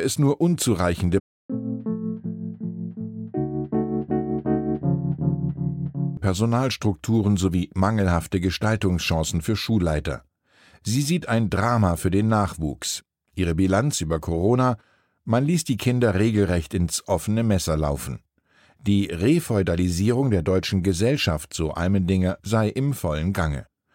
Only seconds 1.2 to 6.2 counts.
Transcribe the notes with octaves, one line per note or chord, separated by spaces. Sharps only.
A#2 A3 C4
A2 F3 A3
A2 F3 A3
A2 F3 A3
A2 F3 A3
C#2 C#3 A3 D#4 F#4
C#2 C#3 A3 D#4 F#4
C#2 C#3 A3 D#4 F#4
C#2 C#3 A3 D#4 F#4
D#2 C#3 F3
D#2 C#3 F3
D#2 C#3 F3
C#3 F3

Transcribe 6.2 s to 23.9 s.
Personalstrukturen sowie mangelhafte Gestaltungschancen für Schulleiter. Sie sieht ein Drama für den Nachwuchs. Ihre Bilanz über Corona man ließ die Kinder regelrecht ins offene Messer laufen. Die Refeudalisierung der deutschen Gesellschaft, so Almendinger, sei im vollen Gange.